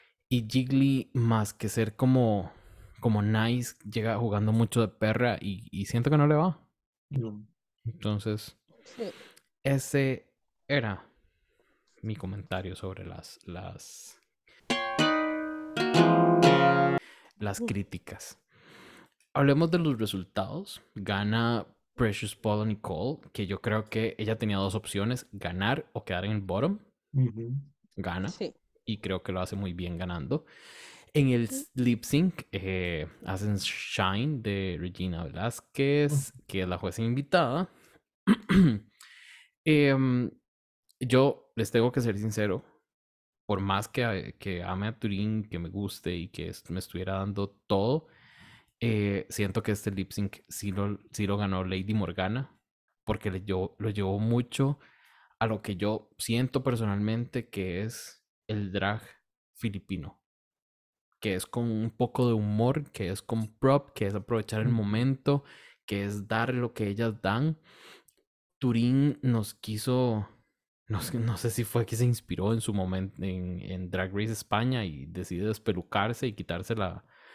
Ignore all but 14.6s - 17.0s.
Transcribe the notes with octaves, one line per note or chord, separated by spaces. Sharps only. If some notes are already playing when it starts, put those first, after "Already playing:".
C#5 G5 C6
D#4 B4 D5
A#3 F#4
E3 F3 G#3 C4
C#3 F3 F4 A#4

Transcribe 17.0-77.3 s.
las críticas. Hablemos de los resultados. Gana Precious Paula Nicole, que yo creo que ella tenía dos opciones, ganar o quedar en el bottom. Gana. Sí. Y creo que lo hace muy bien ganando. En el lip sync eh, hacen Shine de Regina Velázquez, que es la jueza invitada. Em, yo les tengo que ser sincero, por más que, que ame a Turín, que me guste y que me estuviera dando todo, eh, siento que este lip sync sí lo, sí lo ganó Lady Morgana, porque le llevó- lo llevó mucho a lo que yo siento personalmente que es el drag filipino que es con un poco de humor, que es con prop, que es aprovechar el momento, que es dar lo que ellas dan. Turín nos quiso, no, sé- no sé si fue que se inspiró en su momento en, en Drag Race España y decide despelucarse y quitarse la,